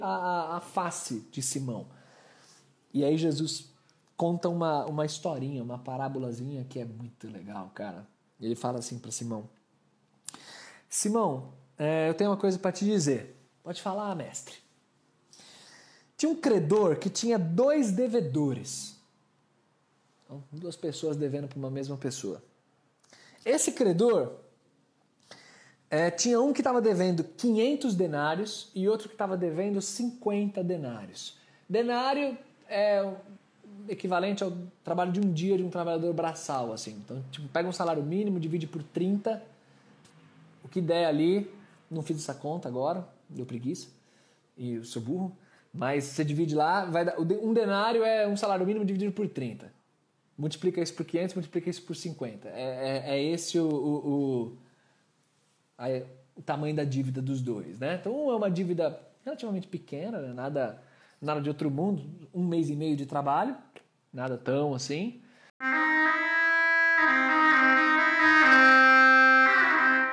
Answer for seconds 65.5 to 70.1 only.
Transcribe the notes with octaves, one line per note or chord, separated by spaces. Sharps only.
C4
D#4
E4
D#4
C4
D#4
C4
D#4
E4
D#4
C4
G4
F#4
E4
D#4
C4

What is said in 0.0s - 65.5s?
a, a, a face de Simão. E aí Jesus conta uma, uma historinha, uma parábolazinha que é muito legal, cara. Ele fala assim para Simão: Simão, é, eu tenho uma coisa para te dizer. Pode falar, mestre. Tinha um credor que tinha dois devedores. Então, duas pessoas devendo para uma mesma pessoa. Esse credor é, tinha um que estava devendo 500 denários e outro que estava devendo 50 denários. Denário é equivalente ao trabalho de um dia de um trabalhador braçal, assim. Então, tipo, pega um salário mínimo, divide por 30, o que der ali, não fiz essa conta agora, deu preguiça, e eu sou burro, mas você divide lá, vai dar, um denário é um salário mínimo dividido por 30. Multiplica isso por 500, multiplica isso por 50. É, é, é esse o, o, o, a, o, tamanho da dívida dos dois, né? Então, um é uma dívida relativamente pequena, né? nada, nada de outro mundo, um mês e meio de trabalho, nada tão assim.